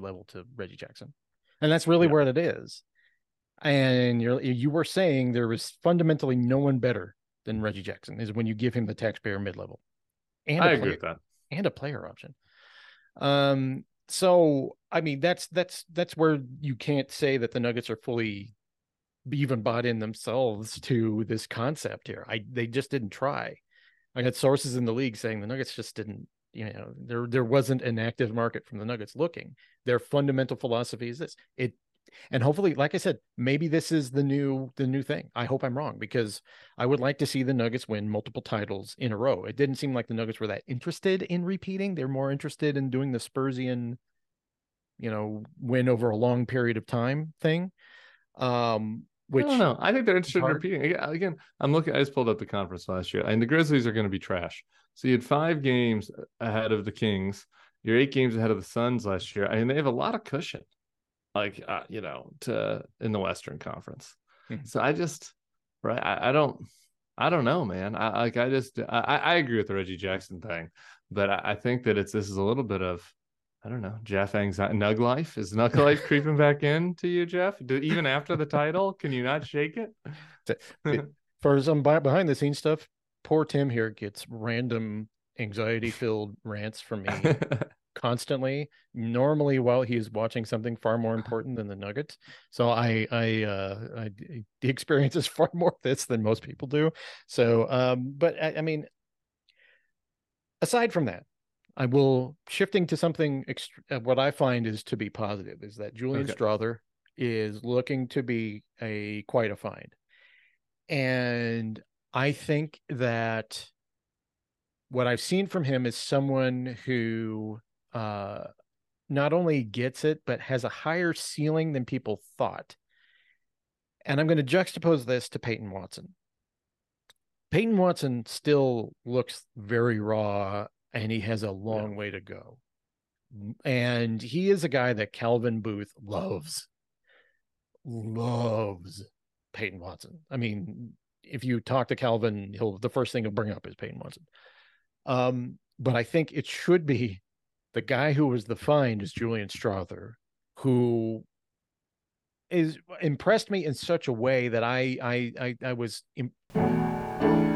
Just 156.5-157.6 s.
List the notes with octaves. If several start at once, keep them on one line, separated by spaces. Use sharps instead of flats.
E2 B2 F#3 A3
C#2 C#3 E3 A3 D4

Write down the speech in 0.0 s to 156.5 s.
level to Reggie Jackson, and that's really Yeah. where it is. And you're you were saying there was fundamentally no one better than Reggie Jackson is when you give him the taxpayer mid level, and I agree player, with that. and a player option. Um, so I mean that's that's that's where you can't say that the Nuggets are fully even bought in themselves to this concept here. I they just didn't try. I had sources in the league saying the Nuggets just didn't, you know, there there wasn't an active market from the Nuggets looking. Their fundamental philosophy is this. It and hopefully like i said maybe this is the new the new thing i hope i'm wrong because i would like to see the nuggets win multiple titles in a row it didn't seem like the nuggets were that interested in repeating they're more interested in doing the spursian you know win over a long period of time thing um which I don't know. I think they're interested in repeating. Again, I'm looking. I just pulled up the conference last year, and the Grizzlies are going to be trash. So you had five games ahead of the Kings. You're eight games ahead of the Suns last year. I and mean, they have a lot of cushion, like uh, you know, to in the Western Conference. Mm-hmm. So I just, right? I, I, don't, I don't know, man. I like. I just, I, I agree with the Reggie Jackson thing, but I, I think that it's this is a little bit of I don't know, Jeff anxiety, Nug life is Nug life creeping back in to you, Jeff? Do, even after the title, can you not shake it? For some behind the scenes stuff, poor Tim here gets random anxiety filled rants from me constantly. Normally, while he is watching something far more important than the Nuggets, so I I uh I he experiences far more of this than most people do. So, um, but I, I mean, aside from that, I will shifting to something uh, what I find is to be positive is that Julian okay. Strawther is looking to be a quite a find. And I think that what I've seen from him is someone who uh, not only gets it, but has a higher ceiling than people thought. And I'm going to juxtapose this to Peyton Watson. Peyton Watson still looks very raw and he has a long yeah. way to go. And he is a guy that Calvin Booth loves, loves Peyton Watson. I mean, if you talk to Calvin, he'll the first thing he'll bring up is Peyton Watson. Um, but I think it should be the guy who was the find is Julian Strawther, who is impressed me in such a way that I I I, I was Im-